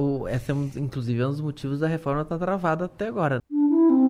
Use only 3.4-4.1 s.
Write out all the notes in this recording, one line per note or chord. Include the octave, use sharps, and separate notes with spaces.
D4
E4
C4